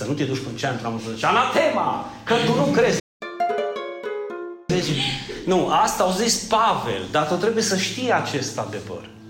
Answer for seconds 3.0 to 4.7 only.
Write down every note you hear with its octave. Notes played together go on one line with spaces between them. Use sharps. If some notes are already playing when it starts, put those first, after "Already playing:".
F4 D5
F5
G#4 B4
D5
F4 C#5
G#4 B4
F4